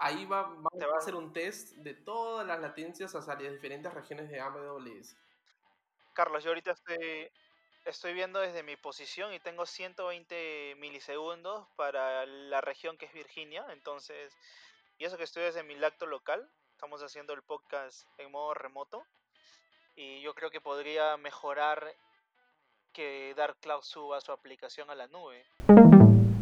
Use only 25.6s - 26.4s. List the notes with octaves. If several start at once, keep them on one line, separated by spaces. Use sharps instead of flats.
G#3
A#3
E3
G3
A2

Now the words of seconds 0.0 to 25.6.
ahí va, va Te a va- hacer un test de todas las latencias hacia las diferentes regiones de AWS. Carlos, yo ahorita estoy, estoy viendo desde mi posición y tengo 120 milisegundos para la región que es Virginia. Entonces, Y eso que estoy desde mi lacto local, estamos haciendo el podcast en modo remoto. Y yo creo que podría mejorar que Dark Cloud suba su aplicación a la nube.